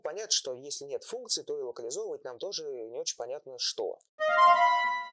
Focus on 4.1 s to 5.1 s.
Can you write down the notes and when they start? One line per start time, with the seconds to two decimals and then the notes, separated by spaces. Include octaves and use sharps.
4.20 D#5
4.29 F5
4.38 C6
4.46 F5
4.55 B5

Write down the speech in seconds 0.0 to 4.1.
понятно, что если нет функций, то и локализовывать нам тоже не очень понятно что.